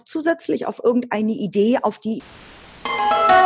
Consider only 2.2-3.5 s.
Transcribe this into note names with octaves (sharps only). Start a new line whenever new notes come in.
C6
G#4
E5
F#4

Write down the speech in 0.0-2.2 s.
zusätzlich auf irgendeine Idee, auf die